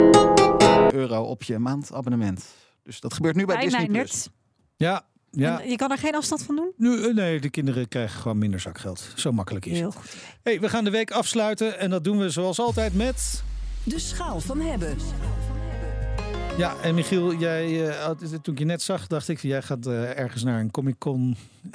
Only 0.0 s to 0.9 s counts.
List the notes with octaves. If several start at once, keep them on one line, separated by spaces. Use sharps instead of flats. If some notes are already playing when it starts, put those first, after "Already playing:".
Already playing: F2 C3 E3 G#3
G#4
G4
F2 C3 E3 G#3 G#4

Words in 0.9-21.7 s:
euro op je maandabonnement. Dus dat gebeurt nu bij Bij Disney+. Ja, ja. En Je kan er geen afstand van doen? Nu, eh, nee, de kinderen krijgen gewoon minder zakgeld. Zo makkelijk is Heel het. goed. Hey, we gaan de week afsluiten en dat doen we zoals altijd met... De schaal van hebben. Ja, en Michiel, jij, eh, toen ik je net zag, dacht ik, jij gaat eh, ergens naar een Comic Con.